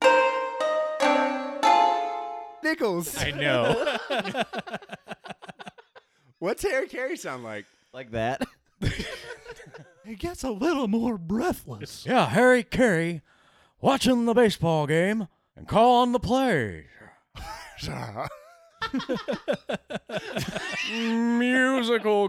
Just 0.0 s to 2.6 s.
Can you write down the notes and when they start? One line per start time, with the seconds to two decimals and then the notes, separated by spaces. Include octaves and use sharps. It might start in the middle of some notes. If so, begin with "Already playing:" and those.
0.02 A#4 C5
0.60 D#5
1.00 C4 D4 C#5
1.63 F4 G#4 A4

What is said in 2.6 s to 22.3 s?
Nichols. I know. What's Harry Caray sound like? Like that. It gets a little more breathless. yeah, Harry Caray watching the baseball game and calling the play. Musical